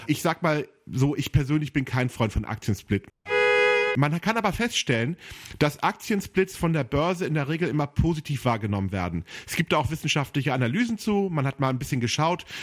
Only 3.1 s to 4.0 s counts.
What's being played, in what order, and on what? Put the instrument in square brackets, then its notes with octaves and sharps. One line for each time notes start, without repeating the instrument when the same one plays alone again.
[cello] G#4 [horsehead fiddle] B4